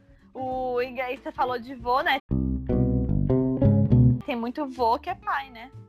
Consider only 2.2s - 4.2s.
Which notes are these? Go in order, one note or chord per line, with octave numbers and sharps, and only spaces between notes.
C2
C2 B2
G1
C3
G#2 C#3 C#4
C#2 B2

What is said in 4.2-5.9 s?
Tem muito vô que é pai, né?